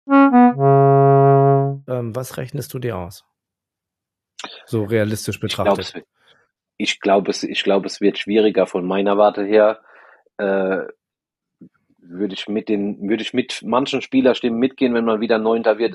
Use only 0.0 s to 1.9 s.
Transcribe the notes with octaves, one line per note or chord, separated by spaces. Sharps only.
C#4
B3
C#3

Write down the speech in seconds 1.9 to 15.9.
Ähm, was rechnest du dir aus? So realistisch betrachtet. Ich glaube, es, ich glaube, es wird schwieriger von meiner Warte her. Äh, würde ich mit den, würde ich mit manchen Spielerstimmen mitgehen, wenn man wieder Neunter wird,